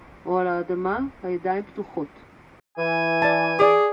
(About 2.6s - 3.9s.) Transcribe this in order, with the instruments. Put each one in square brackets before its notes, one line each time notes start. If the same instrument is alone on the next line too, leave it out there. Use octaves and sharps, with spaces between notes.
[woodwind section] E3 [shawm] G#5
[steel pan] D5 A5
[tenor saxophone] G#4 [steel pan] D5 D6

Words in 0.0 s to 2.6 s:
או על האדמה, הידיים פתוחות.